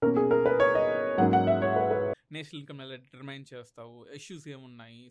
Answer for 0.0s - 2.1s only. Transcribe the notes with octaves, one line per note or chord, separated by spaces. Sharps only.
B2 A#3 C#4 A#4
G#4
A#4
B4
C#5
D#5
G#2 F#3 A#3 C#4 F#5
F#5
E5
C#5
B4
B4